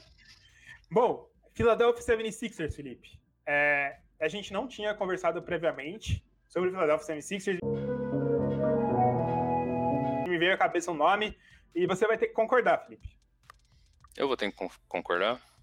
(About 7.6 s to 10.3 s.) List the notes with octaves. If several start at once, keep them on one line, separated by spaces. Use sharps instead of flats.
C#2 A#4
B4
B3
B4
C#3
A#4 C#5
C#5
C#2 B4 D#5
B4 D#5
A#3
E5 G#5
B2
D#5 F#5
E2 E5 G#5
B3
B2
C#3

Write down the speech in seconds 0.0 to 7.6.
Bom, Philadelphia 76ers, Felipe. É, a gente não tinha conversado previamente sobre o Philadelphia 76ers,